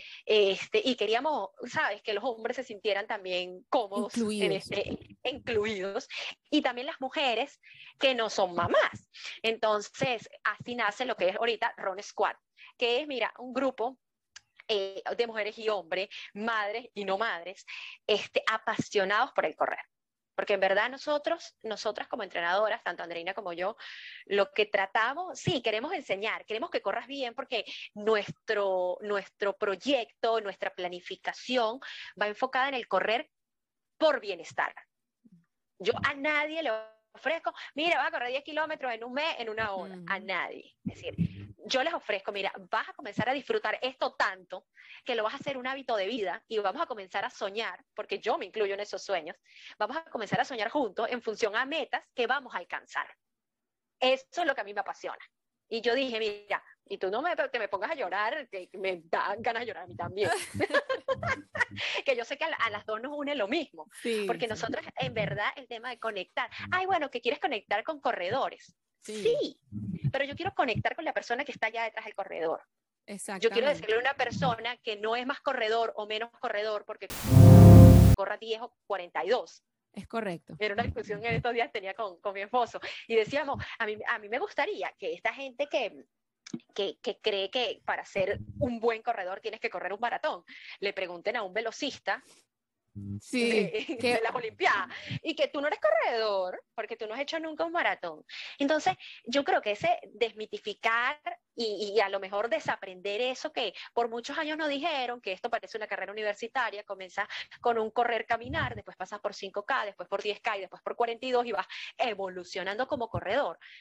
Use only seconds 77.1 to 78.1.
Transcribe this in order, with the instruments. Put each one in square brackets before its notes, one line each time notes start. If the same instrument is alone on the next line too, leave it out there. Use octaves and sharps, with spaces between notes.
[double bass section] G#1 C#2 G#2 C3 F3